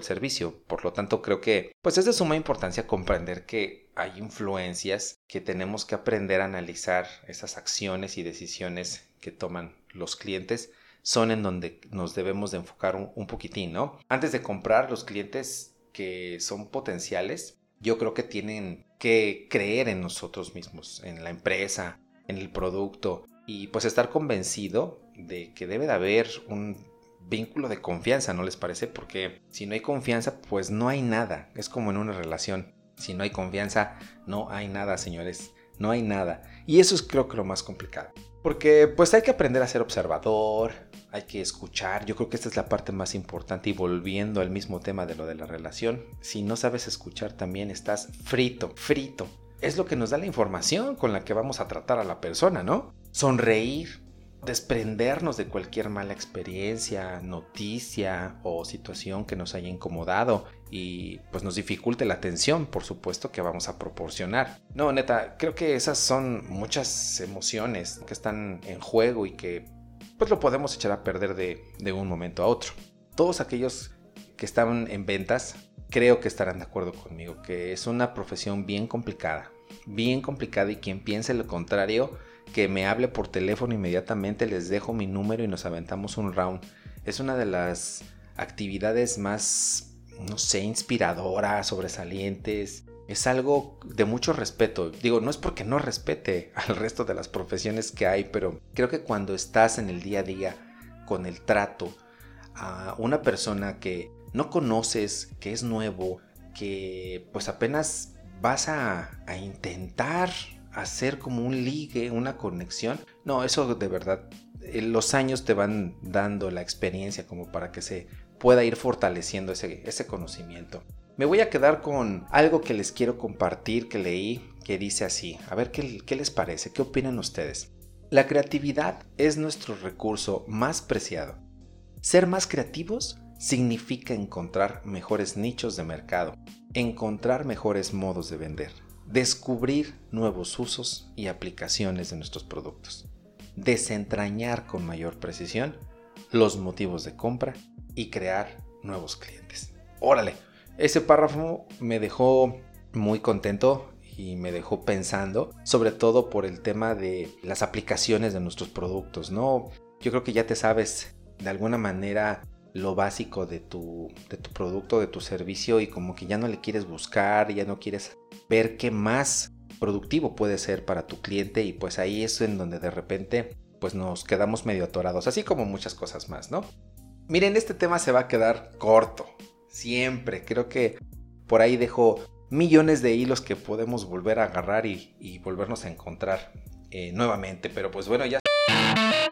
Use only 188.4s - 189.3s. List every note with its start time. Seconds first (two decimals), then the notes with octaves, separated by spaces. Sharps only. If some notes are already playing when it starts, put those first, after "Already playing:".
188.46 D5
188.68 A2 D#3
188.96 A3
189.11 E4 D#5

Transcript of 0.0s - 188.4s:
el servicio. Por lo tanto, creo que pues es de suma importancia comprender que hay influencias que tenemos que aprender a analizar esas acciones y decisiones que toman los clientes son en donde nos debemos de enfocar un, un poquitín, ¿no? Antes de comprar, los clientes que son potenciales, yo creo que tienen que creer en nosotros mismos, en la empresa, en el producto y pues estar convencido de que debe de haber un vínculo de confianza, ¿no les parece? Porque si no hay confianza, pues no hay nada. Es como en una relación. Si no hay confianza, no hay nada, señores. No hay nada. Y eso es creo que lo más complicado. Porque pues hay que aprender a ser observador, hay que escuchar. Yo creo que esta es la parte más importante y volviendo al mismo tema de lo de la relación. Si no sabes escuchar también estás frito, frito. Es lo que nos da la información con la que vamos a tratar a la persona, ¿no? Sonreír, desprendernos de cualquier mala experiencia, noticia o situación que nos haya incomodado y pues nos dificulte la atención, por supuesto, que vamos a proporcionar. No, neta, creo que esas son muchas emociones que están en juego y que pues lo podemos echar a perder de, de un momento a otro. Todos aquellos que están en ventas creo que estarán de acuerdo conmigo, que es una profesión bien complicada, bien complicada y quien piense lo contrario, que me hable por teléfono inmediatamente, les dejo mi número y nos aventamos un round. Es una de las actividades más, no sé, inspiradoras, sobresalientes. Es algo de mucho respeto. Digo, no es porque no respete al resto de las profesiones que hay, pero creo que cuando estás en el día a día con el trato a una persona que no conoces, que es nuevo, que pues apenas vas a, a intentar hacer como un ligue, una conexión. No, eso de verdad, eh, los años te van dando la experiencia como para que se pueda ir fortaleciendo ese, ese conocimiento. Me voy a quedar con algo que les quiero compartir que leí que dice así. A ver qué, qué les parece, qué opinan ustedes. La creatividad es nuestro recurso más preciado. Ser más creativos significa encontrar mejores nichos de mercado, encontrar mejores modos de vender descubrir nuevos usos y aplicaciones de nuestros productos, desentrañar con mayor precisión los motivos de compra y crear nuevos clientes. Órale, ese párrafo me dejó muy contento y me dejó pensando, sobre todo por el tema de las aplicaciones de nuestros productos, ¿no? Yo creo que ya te sabes de alguna manera lo básico de tu, de tu producto, de tu servicio y como que ya no le quieres buscar, ya no quieres ver qué más productivo puede ser para tu cliente y pues ahí es en donde de repente pues nos quedamos medio atorados, así como muchas cosas más, ¿no? Miren, este tema se va a quedar corto, siempre, creo que por ahí dejo millones de hilos que podemos volver a agarrar y, volvernos a encontrar eh, nuevamente, pero pues bueno, ya